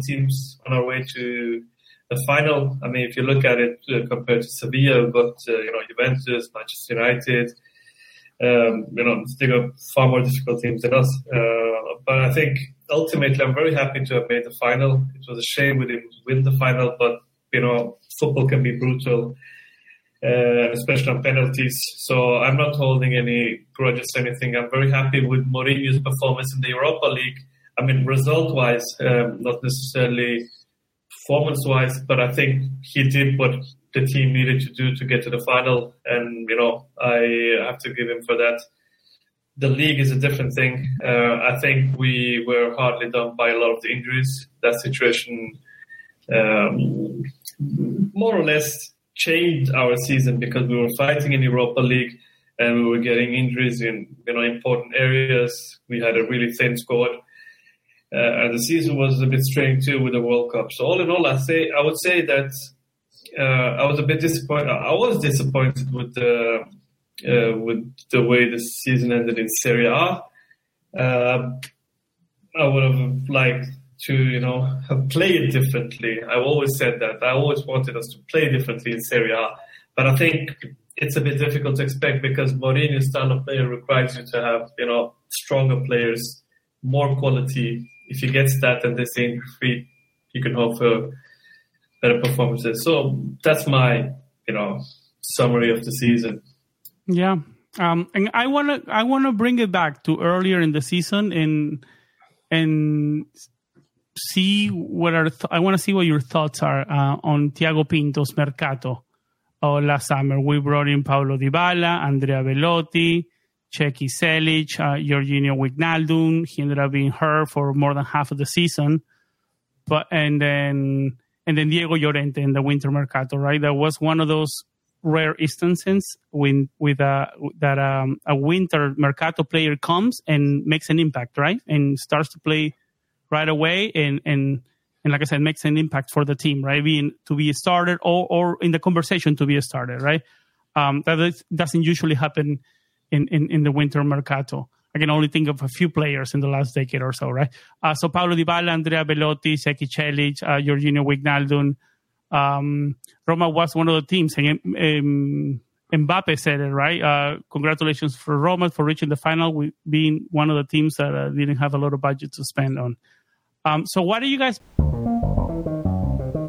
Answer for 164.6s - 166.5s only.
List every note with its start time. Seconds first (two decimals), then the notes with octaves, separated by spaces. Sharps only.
164.78 D2
164.93 A#2
165.06 A#3
165.22 G1
165.37 E1
165.49 E3
165.66 D#3
165.85 F#2
166.03 C2
166.19 C3
166.34 D#3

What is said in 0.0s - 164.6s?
teams on our way to the final. I mean, if you look at it uh, compared to Sevilla, we've you know Juventus, Manchester United. Um, you know, they got far more difficult teams than us. but I think ultimately, I'm very happy to have made the final. It was a shame we didn't win the final, but you know, football can be brutal, uh, especially on penalties. So I'm not holding any grudges or anything. I'm very happy with Mourinho's performance in the Europa League. I mean, result-wise, um, not necessarily performance-wise, but I think he did what the team needed to do to get to the final, and you know, I have to give him for that the league is a different thing. Uh, I think we were hardly done by a lot of the injuries. That situation um, more or less changed our season because we were fighting in Europa League and we were getting injuries in you know important areas. We had a really thin squad. Uh, and the season was a bit strange too with the World Cup. So all in all, I say I would say that I was a bit disappointed. I was disappointed with the uh, with the way the season ended in Serie A. Uh, I would have liked to, you know, have played differently. I've always said that. I always wanted us to play differently in Serie A. But I think it's a bit difficult to expect because Mourinho's style of player requires you to have, you know, stronger players, more quality. If he gets that and they injury free, you can hope for better performances. So that's my, you know, summary of the season. Yeah. Um, and I want to I want to bring it back to earlier in the season and and see what are th- I want to see what your thoughts are uh, on Thiago Pinto's mercato uh, last summer. We brought in Paulo Dybala, Andrea Belotti, Zeki Celik, uh, Georginio Wijnaldum. He ended up being hurt for more than half of the season, but and then and then Diego Llorente in the winter mercato. Right, that was one of those rare instances when with a that um, a winter mercato player comes and makes an impact, right, and starts to play right away, and and and like I said, makes an impact for the team, right, being to be started or or in the conversation to be started, right. Um, that is, doesn't usually happen in, in, in the winter mercato. I can only think of a few players in the last decade or so, right? Uh, so Paulo Dybala, Andrea Belotti, Zeki Celik, uh, Georginio Wijnaldum, um, Roma was one of the teams, and um, Mbappe said it right. Uh, congratulations for Roma for reaching the final, with being one of the teams that uh, didn't have a lot of budget to spend on. Um, so, what do you guys